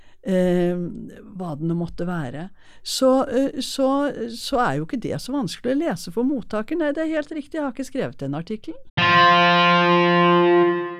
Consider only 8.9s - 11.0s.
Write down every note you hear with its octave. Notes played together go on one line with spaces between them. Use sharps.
F3 F4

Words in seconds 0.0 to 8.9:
eh, hva det nå måtte være, så, eh, så, så er jo ikke det så vanskelig å lese for mottaker. Nei, det er helt riktig, jeg har ikke skrevet den artikkelen.